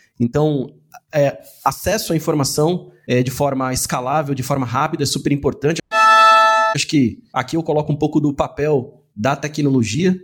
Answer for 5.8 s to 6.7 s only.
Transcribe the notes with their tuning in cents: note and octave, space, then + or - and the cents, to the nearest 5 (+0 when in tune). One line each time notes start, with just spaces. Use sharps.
E5 +0 A5 -10